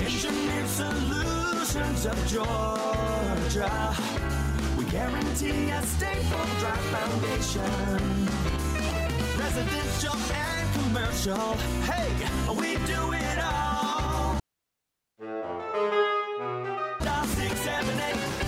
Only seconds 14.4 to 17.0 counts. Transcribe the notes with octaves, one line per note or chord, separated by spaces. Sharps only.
A2
F2
A4
G#3
G#4
B2
G4
D#5